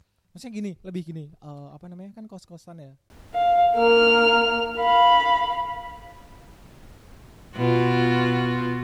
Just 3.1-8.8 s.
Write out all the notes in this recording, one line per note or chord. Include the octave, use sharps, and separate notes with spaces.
F5
A#3 F6
F5 B5
B2 F4 F#4